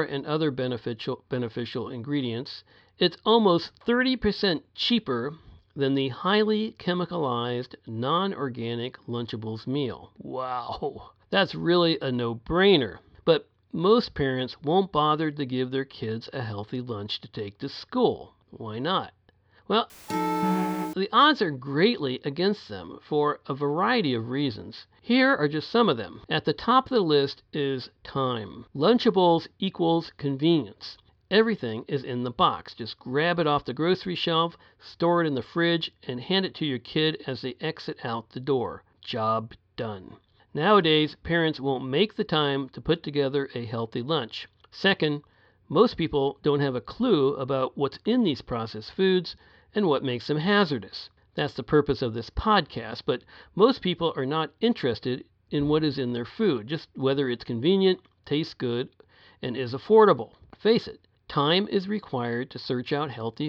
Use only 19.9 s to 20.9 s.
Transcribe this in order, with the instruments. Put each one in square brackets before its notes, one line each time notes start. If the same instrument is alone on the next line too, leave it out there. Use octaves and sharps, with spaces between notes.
[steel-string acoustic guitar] F3 D#4 [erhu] A4
[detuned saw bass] F#3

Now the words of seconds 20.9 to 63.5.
the odds are greatly against them for a variety of reasons. Here are just some of them. At the top of the list is time. Lunchables equals convenience. Everything is in the box. Just grab it off the grocery shelf, store it in the fridge, and hand it to your kid as they exit out the door. Job done. Nowadays, parents won't make the time to put together a healthy lunch. Second, most people don't have a clue about what's in these processed foods and what makes them hazardous. That's the purpose of this podcast, but most people are not interested in what is in their food, just whether it's convenient, tastes good, and is affordable. Face it, time is required to search out healthy